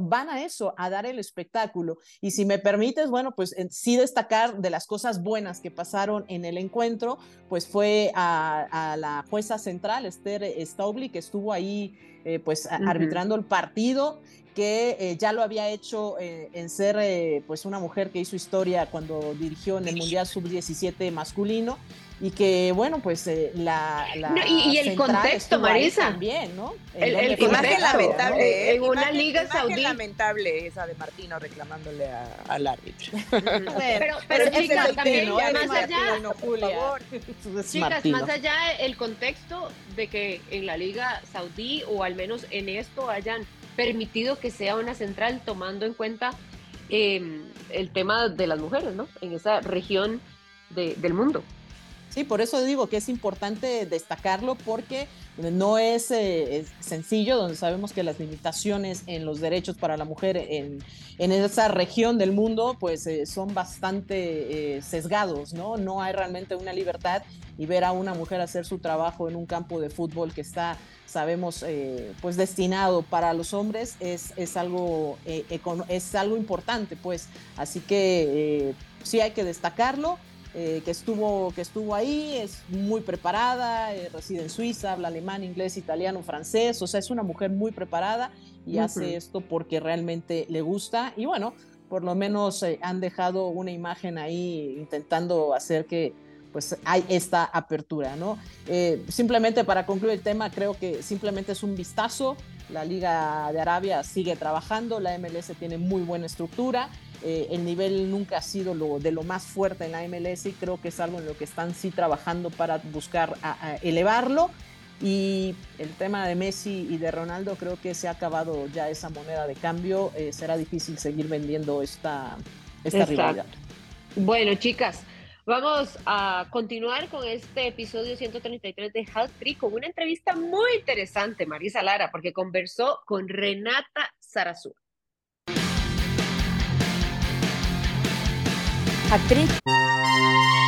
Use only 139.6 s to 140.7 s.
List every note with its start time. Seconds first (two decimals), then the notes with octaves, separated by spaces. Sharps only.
139.66 C3 A#5
139.84 C3
140.03 C3 C6
140.22 C3
140.41 C3 C6
140.49 C#6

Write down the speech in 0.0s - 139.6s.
van a eso, a dar el espectáculo. Y si me permites, bueno, pues sí destacar de las cosas buenas que pasaron en el encuentro, pues fue a, a la jueza central, Esther Staubli, que estuvo ahí eh, pues uh -huh. arbitrando el partido que eh, ya lo había hecho eh, en ser eh, pues una mujer que hizo historia cuando dirigió en el Mundial Sub-17 masculino y que bueno pues eh, la, y, el contexto Marisa también no el, el contexto, lamentable ¿eh? en una liga saudí. lamentable esa de Martino reclamándole al árbitro pero pero chicas también más allá chicas más allá el contexto de que en la liga saudí o al menos en esto hayan permitido que sea una central tomando en cuenta em, el tema de las mujeres no en esa región de, del mundo Sí, por eso digo que es importante destacarlo porque no es, eh, sencillo, donde sabemos que las limitaciones en los derechos para la mujer en, esa región del mundo pues eh, son bastante eh, sesgados, ¿no? No hay realmente una libertad y ver a una mujer hacer su trabajo en un campo de fútbol que está, sabemos, pues destinado para los hombres es, es, algo, es algo importante, pues. Así que sí hay que destacarlo. Eh, que, estuvo, que estuvo ahí, es muy preparada, eh, reside en Suiza, habla alemán, inglés, italiano, francés, o sea, es una mujer muy preparada y hace esto porque realmente le gusta y bueno, por lo menos eh, han dejado una imagen ahí intentando hacer que pues hay esta apertura, ¿no? simplemente para concluir el tema, creo que simplemente es un vistazo, la Liga de Arabia sigue trabajando, la MLS tiene muy buena estructura, eh, el nivel nunca ha sido lo, de lo más fuerte en la MLS y creo que es algo en lo que están sí trabajando para buscar elevarlo. Y el tema de Messi y de Ronaldo, creo que se ha acabado ya esa moneda de cambio. Eh, será difícil seguir vendiendo esta, esta rivalidad. Bueno, chicas, vamos a continuar con este episodio 133 de Hat Trick con una entrevista muy interesante, Marisa Lara, porque conversó con Renata Sarazú. Actriz